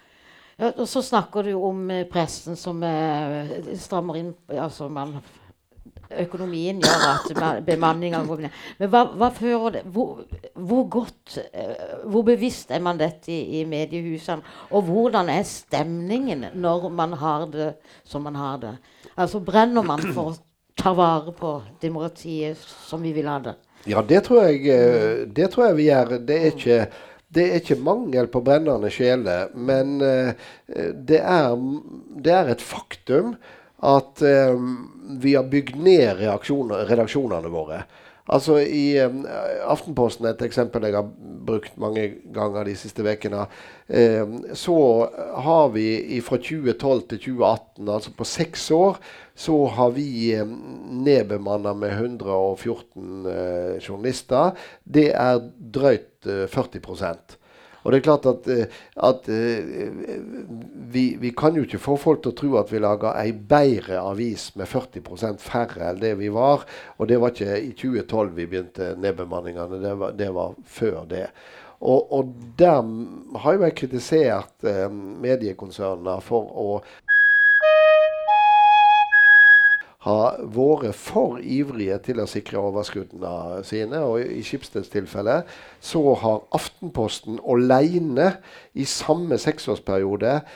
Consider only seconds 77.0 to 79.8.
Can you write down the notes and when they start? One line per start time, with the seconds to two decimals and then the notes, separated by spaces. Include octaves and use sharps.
77.08 G#6
77.62 D#5
78.27 G#5
79.11 G#6